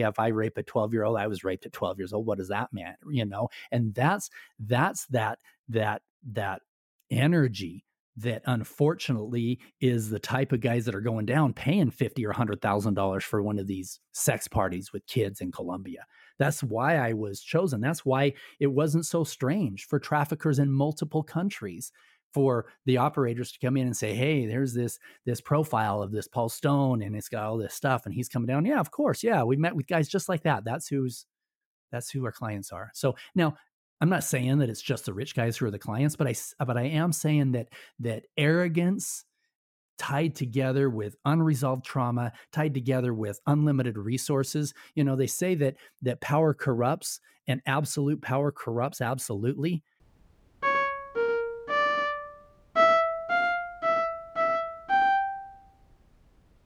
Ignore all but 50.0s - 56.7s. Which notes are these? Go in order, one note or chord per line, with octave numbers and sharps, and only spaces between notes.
C#5
A#4
D5
E5
F5
E5
E5
G5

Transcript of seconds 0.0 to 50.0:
If i rape a 12 year old i was raped at 12 years old. What does that mean you know? And that's that's that that that energy that unfortunately is the type of guys that are going down paying fifty or hundred thousand dollars for one of these sex parties with kids in Colombia. That's why I was chosen. That's why it wasn't so strange for traffickers in multiple countries for the operators to come in and say, "Hey, there's this this profile of this Paul Stone, and it's got all this stuff, and he's coming down." Yeah, of course, yeah, we met with guys just like that. That's who's that's who our clients are. So now I'm not saying that it's just the rich guys who are the clients, but I but I am saying that that arrogance tied together with unresolved trauma, tied together with unlimited resources. You know, they say that that power corrupts and absolute power corrupts absolutely.